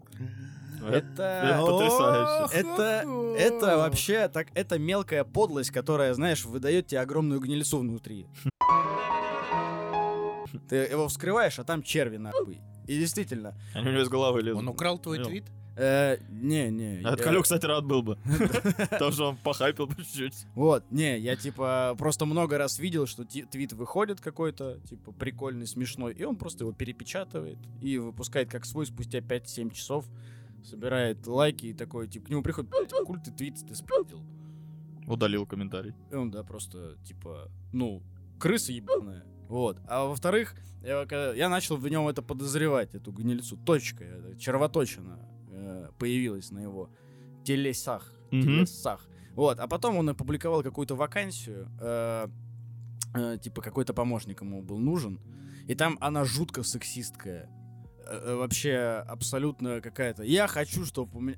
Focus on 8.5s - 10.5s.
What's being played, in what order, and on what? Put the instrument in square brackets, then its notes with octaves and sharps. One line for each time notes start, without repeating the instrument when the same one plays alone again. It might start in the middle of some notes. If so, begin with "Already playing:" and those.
[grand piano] B5
[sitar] C#3 E3 [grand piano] C#6
[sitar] D#3 G3
G#3 B3
[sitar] G#3 B3 [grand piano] A#5
[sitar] G#3 B3
A#3 C#4
G#3 B3
[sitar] E3 G#3 [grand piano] A#5
[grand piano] G#5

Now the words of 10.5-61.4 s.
Ты его вскрываешь, а там черви нахуй. И действительно, Они у него из головы лезут. Он украл твой Понял. твит? э, не, не. А я- Калюк, кстати, рад был бы. Потому что он похайпил по чуть-чуть. Вот, не, я типа просто много раз видел, что твит выходит какой-то, типа прикольный, смешной, и он просто его перепечатывает и выпускает как свой спустя 5-7 часов, собирает лайки и такой, типа, к нему приходит, «Блядь, а куль ты твит ты спиздил. Удалил комментарий. И он, да, просто, типа, ну, крыса ебаная. Вот. А во-вторых, я, я начал в нем это подозревать, эту гнильцу. Точка, э, червоточина э, появилась на его телесах. Мгм. телесах. Вот, а потом он опубликовал какую-то вакансию, э, э, типа какой-то помощник ему был нужен, и там она жутко сексистская. Э, э, Вообще абсолютно какая-то. Я хочу, чтобы у меня...